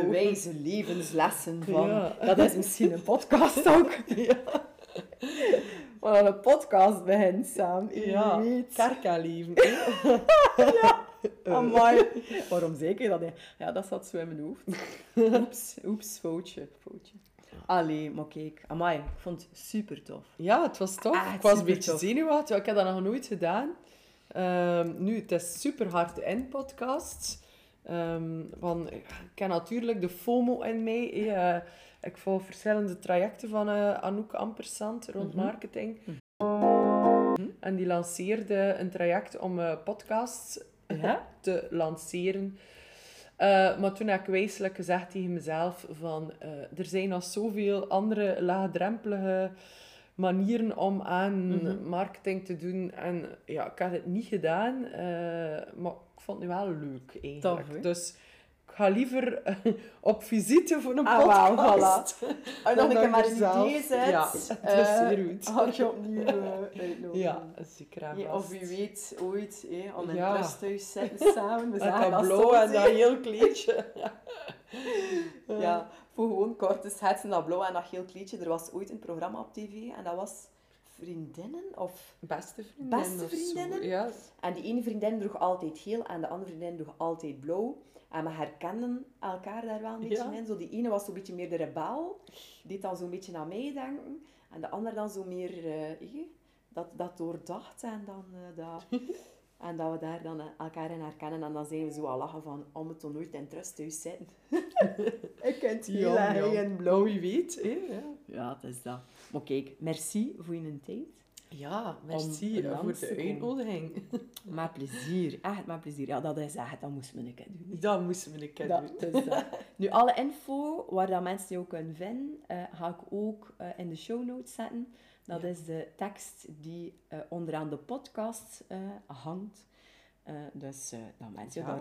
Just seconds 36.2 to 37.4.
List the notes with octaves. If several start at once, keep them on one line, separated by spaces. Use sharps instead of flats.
G#3
C4 F4 A#4
G#3
C4 F4 A#4